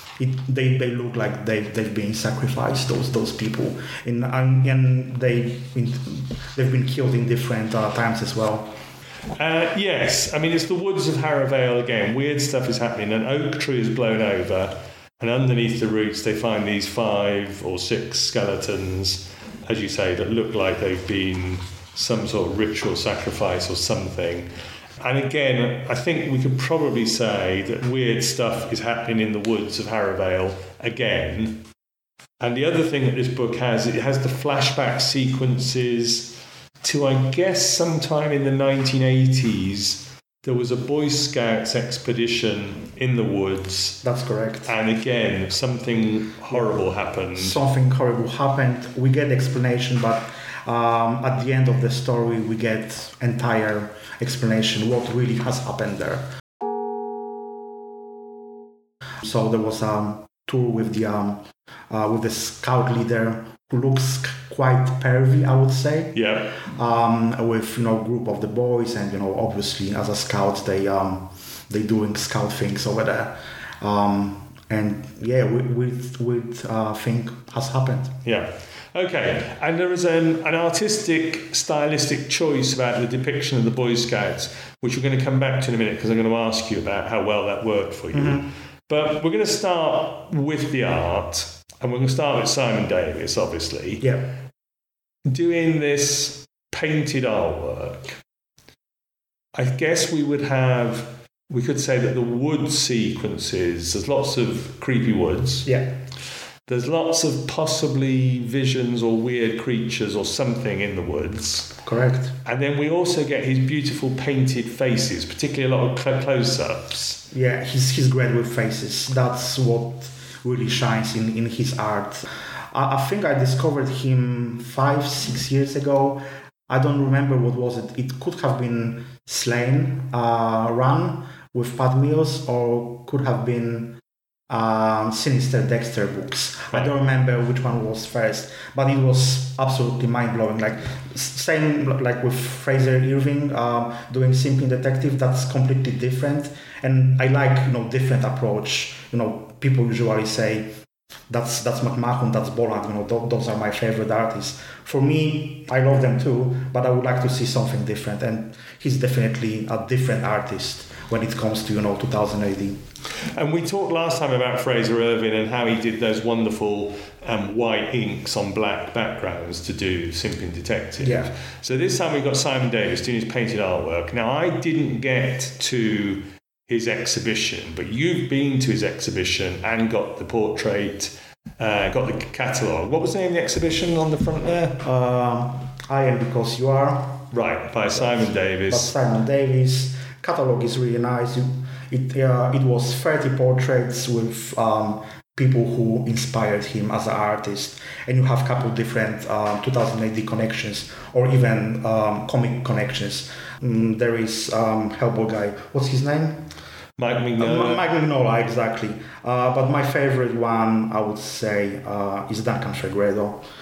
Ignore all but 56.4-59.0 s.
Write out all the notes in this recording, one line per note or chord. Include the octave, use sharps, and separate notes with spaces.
A#3 G#4 A#4 F#5 G#5 A#5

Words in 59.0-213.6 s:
So there was a tour with the um, uh, with the scout leader who looks quite pervy i would say. Yeah, um, with you know group of the boys and you know obviously as a scout they um, they doing scout things over there. Um, and yeah weird, weird uh, thing has happened. Yeah. Okay, and there is an, an artistic, stylistic choice about the depiction of the Boy Scouts, which we're going to come back to in a minute because I'm going to ask you about how well that worked for you. Mm-hmm. But we're going to start with the art, and we're going to start with Simon Davis, obviously. yeah doing this painted artwork, I guess we would have, we could say that the wood sequences, there's lots of creepy woods, yeah there's lots of possibly visions or weird creatures or something in the woods. correct. And then we also get his beautiful painted faces, particularly a lot of cl- close ups. yeah he's he's great with faces. That's what really shines in in his art. I, I think i discovered him five six years ago. I don't remember what was it. It could have been Sláine uh, run with pat mills or could have been um, Sinister Dexter books. I don't remember which one was first, but it was absolutely mind blowing. Like same like with Frazer Irving um, doing Simping Detective. That's completely different, and I like you know different approach. You know, people usually say that's that's McMahon, that's Bolland. You know, th- those are my favorite artists. For me, I love them too, but I would like to see something different, and he's definitely a different artist when it comes to you know 2000 AD. And we talked last time about Frazer Irving and how he did those wonderful um, white inks on black backgrounds to do Simping Detective. Yeah. So this time we've got Simon Davis doing his painted artwork. Now, I didn't get to his exhibition, but you've been to his exhibition and got the portrait, uh, got the catalogue. What was the name of the exhibition on the front there? Um, I am because you are. Right, by Simon Davis. Simon Davis catalog is really nice. You, it uh, it was 30 portraits with um, people who inspired him as an artist, and you have a couple of different um, 2000 AD connections or even um, comic connections. Mm, there is um, Hellboy guy. What's his name? Mike Uh, Mignola. Mike Mignola, exactly. Uh, but my favorite one, I would say, uh, is Duncan Fegredo.